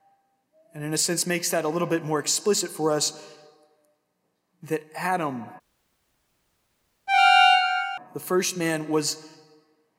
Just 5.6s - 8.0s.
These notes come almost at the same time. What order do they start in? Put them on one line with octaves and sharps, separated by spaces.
G5 F#5 F6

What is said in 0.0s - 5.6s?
And in a sense makes that a little bit more explicit for us that Adam,